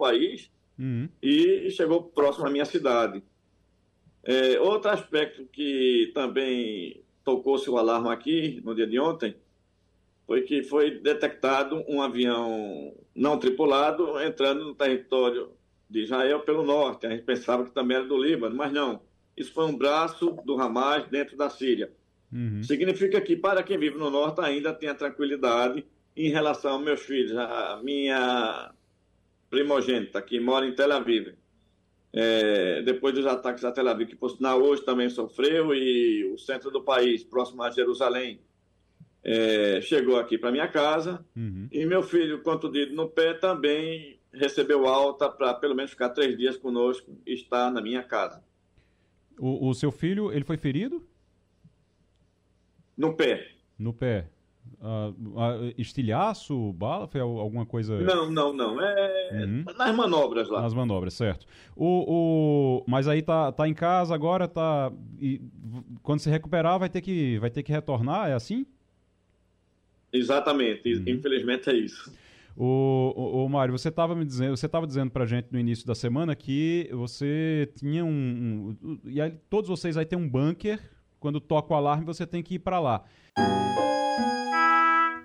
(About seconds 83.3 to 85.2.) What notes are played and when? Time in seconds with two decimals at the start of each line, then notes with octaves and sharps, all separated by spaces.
83.37 G2 B2 G#5
83.76 D4 C5
84.18 B3
84.53 E4